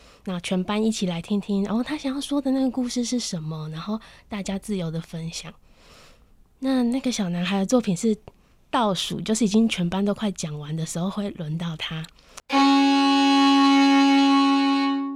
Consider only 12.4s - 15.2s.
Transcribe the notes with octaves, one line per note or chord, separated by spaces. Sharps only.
C#4 F#4